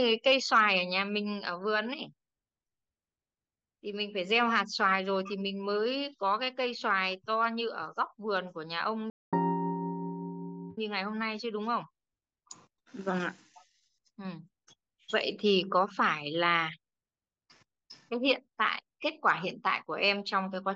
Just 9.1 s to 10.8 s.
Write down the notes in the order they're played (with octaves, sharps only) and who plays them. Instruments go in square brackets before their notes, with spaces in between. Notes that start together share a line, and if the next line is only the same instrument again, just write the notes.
[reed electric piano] F3 C#4 G4 A#5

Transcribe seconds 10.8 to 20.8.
như ngày hôm nay chứ đúng không? Vâng ạ. Ừ. vậy thì có phải là cái hiện tại kết quả hiện tại của em trong cái quá